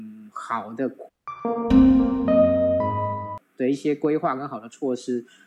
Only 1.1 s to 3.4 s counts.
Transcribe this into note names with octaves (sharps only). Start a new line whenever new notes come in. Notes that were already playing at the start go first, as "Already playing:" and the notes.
D6
A#3
C4
A#3
F#2 D#5
G#2 B5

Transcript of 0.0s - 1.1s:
好的